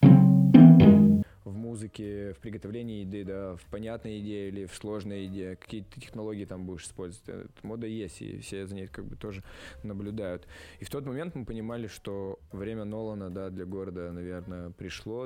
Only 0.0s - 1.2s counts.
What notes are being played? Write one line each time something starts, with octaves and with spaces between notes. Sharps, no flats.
C#3 F#3 C4
D#3 E3 B3 C4
F#2 D#3 G#3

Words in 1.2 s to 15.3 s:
в музыке, в приготовлении еды, да, в понятной еде или в сложной еде, какие то технологии там будешь использовать. Эта мода есть, и все за ней как бы тоже наблюдают. И в тот момент мы понимали, что время Нолана, да, для города, наверное, пришло.